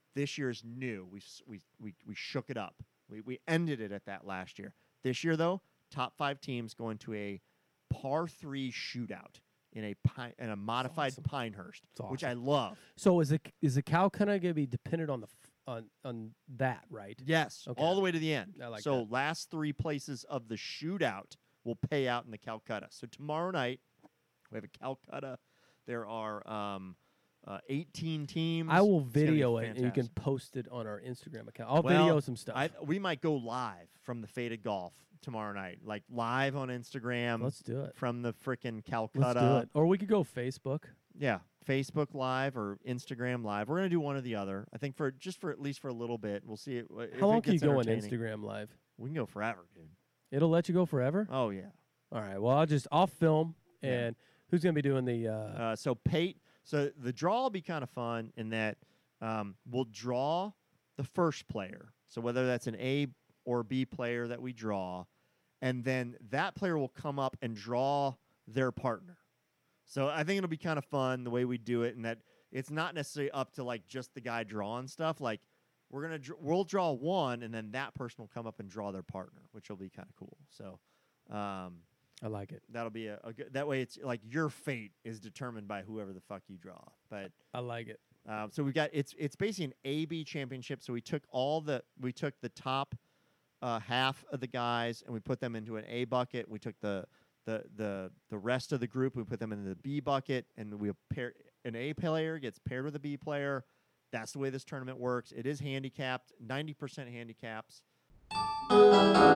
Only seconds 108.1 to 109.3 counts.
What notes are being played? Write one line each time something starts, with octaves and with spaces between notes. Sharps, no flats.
A5 D6
G#3 B3 G#4
G3 E4 E5 G5
A1 D4 E4 F#4 G#4 F5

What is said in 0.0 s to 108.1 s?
this year's new. We we we we shook it up. We we ended it at that last year. This year though, top five teams going to a par three shootout in a pine, in a modified awesome. Pinehurst, It's which I love. So is the is the cow kind of gonna be dependent on the on on that, right? Yes, Okay. all the way to the end. I like so that. last three places of the shootout will pay out in the Calcutta. So tomorrow night we have a Calcutta. There are um, uh, 18 teams. I will It's gonna be video it and you can post it on our Instagram account. I'll Well, video some stuff. I, we might go live from the Faded Golf tomorrow night, like live on Instagram. Let's do it. from the freaking Let's Calcutta. do it. Or we could go Facebook. Yeah, Facebook Live or Instagram Live. We're gonna do one or the other. I think for just for at least for a little bit. We'll see it. How long it can you go on. Instagram live? We can go forever, dude. It'll let you go forever. Oh yeah. All right. Well, I'll just I'll film Yeah. and who's gonna be doing the? Uh, Uh, so Pate, so the draw will be kind of fun in that um, we'll draw the first player. So whether that's an A or B player that we draw, and then that player will come up and draw their partner. So I think it'll be kind of fun the way we do it, and that it's not necessarily up to like just the guy drawing stuff. Like we're gonna dr- we'll draw one, and then that person will come up and draw their partner, which will be kind of cool. So. Um, I like it. that'll be a, a good that way it's like your fate is determined by whoever the fuck you draw but I like it. um, so we got it's it's basically an ab championship so we took all the we took the top uh, half of the guys and we put them into an a bucket we took the the the the rest of the group we put them into the b bucket and we a pair an a player gets paired with a b player that's the way this tournament works it is handicapped 90% handicaps